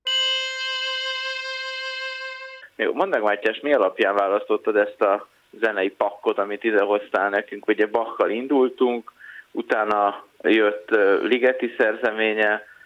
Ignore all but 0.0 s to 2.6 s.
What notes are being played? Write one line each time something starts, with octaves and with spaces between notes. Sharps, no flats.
C5 F#7